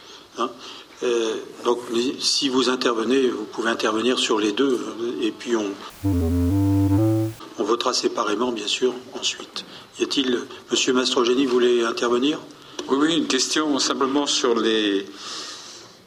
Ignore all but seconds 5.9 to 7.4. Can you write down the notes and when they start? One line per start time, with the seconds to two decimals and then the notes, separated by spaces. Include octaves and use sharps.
6.04 G2
6.13 F2
6.21 E2
6.29 F2
6.51 G2
6.89 G2
6.98 A2